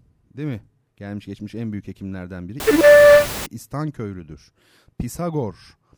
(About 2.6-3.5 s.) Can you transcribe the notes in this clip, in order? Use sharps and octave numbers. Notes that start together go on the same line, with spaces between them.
A4
D4
E4
D5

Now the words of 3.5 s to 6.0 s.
İstanköylüdür. Pisagor,